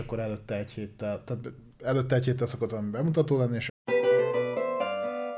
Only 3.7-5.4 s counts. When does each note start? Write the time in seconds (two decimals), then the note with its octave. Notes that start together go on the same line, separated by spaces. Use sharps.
3.87 E2 G4 B4
4.03 G4 B4
4.11 C3
4.18 A4 C5
4.33 B2 B4 D5
4.57 E2 C5 E5
4.79 G2 D5 F5
5.03 B3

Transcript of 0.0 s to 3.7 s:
akkor előtte egy héttel, tehát előtte egy héttel szokott valami bemutató lenni, és